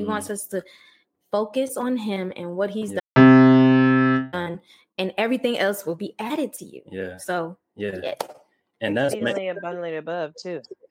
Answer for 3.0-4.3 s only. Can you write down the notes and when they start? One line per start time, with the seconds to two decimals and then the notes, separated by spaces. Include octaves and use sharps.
3.16 C3